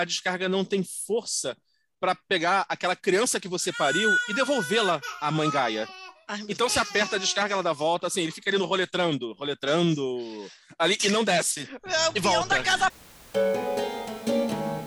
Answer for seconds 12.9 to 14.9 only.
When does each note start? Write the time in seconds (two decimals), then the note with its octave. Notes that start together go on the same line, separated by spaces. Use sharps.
13.34 G3 A4 C#5 F#5 G5
13.54 G#3 B3 C4 G#4
13.77 G#4 A#4 D#5 F5 G5
14.07 A3
14.27 A#3 C#4 D4 G4 A4 A#4
14.49 D#3 G#3 A3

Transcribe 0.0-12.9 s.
A descarga não tem força para pegar aquela criança que você pariu e devolvê-la à mãe Gaia. Ai, Então você aperta a descarga, ela dá volta, assim, ele fica ali no roletrando, roletrando, ali e não desce. É o E peão volta. da casa